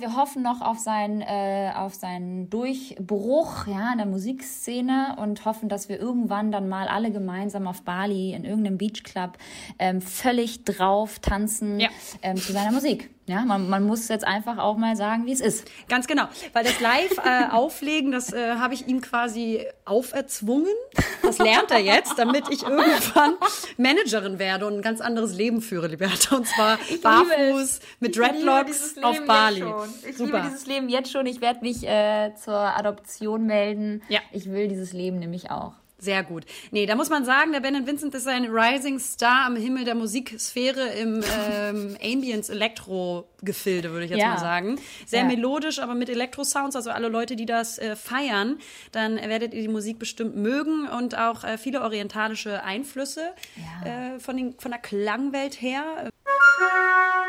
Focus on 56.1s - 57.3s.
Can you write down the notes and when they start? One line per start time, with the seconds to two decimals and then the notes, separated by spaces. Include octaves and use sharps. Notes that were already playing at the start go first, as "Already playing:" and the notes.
56.27 C#5
56.40 F6
56.59 F#4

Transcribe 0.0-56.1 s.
Wir hoffen noch auf seinen, äh, auf seinen Durchbruch ja, in der Musikszene und hoffen, dass wir irgendwann dann mal alle gemeinsam auf Bali in irgendeinem Beachclub ähm, völlig drauf tanzen Ja. ähm, zu seiner Musik. Ja, man, man muss jetzt einfach auch mal sagen, wie es ist. Ganz genau, weil das Live-Auflegen, das äh, habe ich ihm quasi auferzwungen. Das lernt er jetzt, damit ich irgendwann Managerin werde und ein ganz anderes Leben führe, Liberta. Und zwar barfuß mit Dreadlocks auf Bali. Ich Super. liebe dieses Leben jetzt schon. Ich werde mich äh, zur Adoption melden. Ja. Ich will dieses Leben nämlich auch. Sehr gut. Nee, da muss man sagen, der Ben Vincent ist ein Rising Star am Himmel der Musiksphäre im ähm, Ambience Elektro Gefilde, würde ich jetzt Ja. mal sagen. Sehr Ja. melodisch, aber mit Elektro Sounds, also alle Leute, die das äh, feiern, dann werdet ihr die Musik bestimmt mögen und auch äh, viele orientalische Einflüsse Ja. äh, von den von der Klangwelt her.